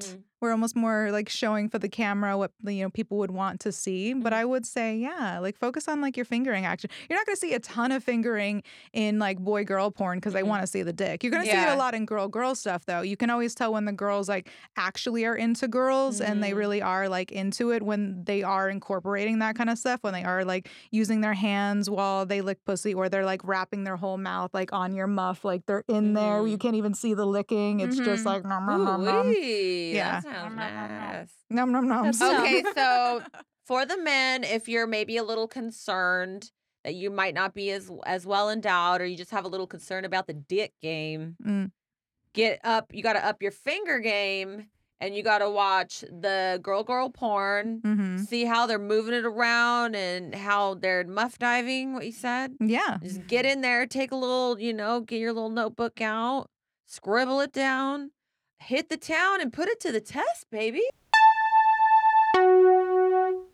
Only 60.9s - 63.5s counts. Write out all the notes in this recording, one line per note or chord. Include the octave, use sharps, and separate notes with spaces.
A5
F#4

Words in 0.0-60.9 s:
Mhm. We're almost more like showing for the camera what you know people would want to see. But I would say, yeah, like focus on like your fingering action. You're not going to see a ton of fingering in like boy girl porn because they Mhm. want to see the dick. You're going to see it a lot in girl girl stuff though. You can always tell when the girls like actually are into girls and they Mhm. really are like into it when they are incorporating that kind of stuff. When they are like using their hands while they lick pussy or they're like wrapping their whole mouth like on your muff, like they're in there. Mhm. You can't even see the licking. It's just Mhm. like nom nom nom nom. Yeah. That sounds nice. Nom nom nom. Okay, so for the men, if you're maybe a little concerned that you might not be as as well endowed, or you just have a little concern about the dick game, Mm. get up. You got to up your finger game, and you got to watch the girl girl porn. hmm See how they're moving it around and how they're muff diving. What you said. Yeah. Just get in there, take a little, you know, get your little notebook out, scribble it down, hit the town, and put it to the test, baby.